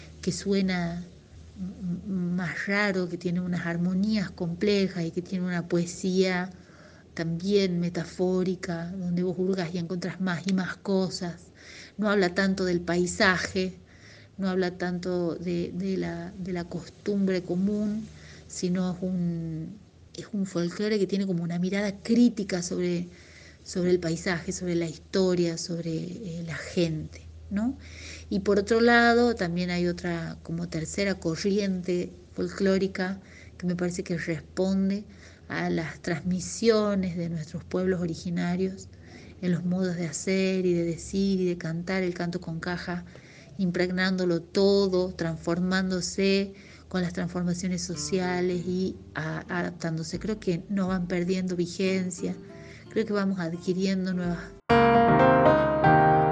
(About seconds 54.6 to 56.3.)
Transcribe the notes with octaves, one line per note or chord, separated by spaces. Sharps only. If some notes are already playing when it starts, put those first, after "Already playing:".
C#2 A#3
A#3
C3 D#3 A#3
C4
C#2 D#4
C3 D#3 A#3 G4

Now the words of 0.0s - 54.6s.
que suena más raro, que tiene unas armonías complejas y que tiene una poesía también metafórica, donde vos hurgas y encontrás más y más cosas. No habla tanto del paisaje, no habla tanto de, la, costumbre común, sino es un folclore que tiene como una mirada crítica sobre, sobre el paisaje, sobre la historia, sobre eh, la gente. ¿no? Y por otro lado, también hay otra como tercera corriente folclórica que me parece que responde a las transmisiones de nuestros pueblos originarios en los modos de hacer y de decir y de cantar el canto con caja impregnándolo todo, transformándose con las transformaciones sociales y adaptándose. Creo que no van perdiendo vigencia, creo que vamos adquiriendo nuevas